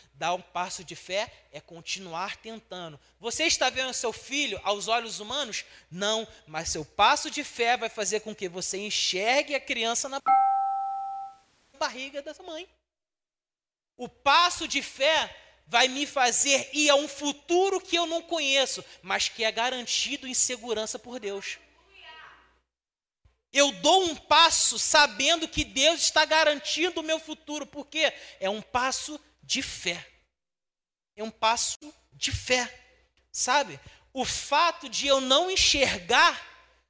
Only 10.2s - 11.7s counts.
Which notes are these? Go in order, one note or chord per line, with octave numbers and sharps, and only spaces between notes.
G5 E6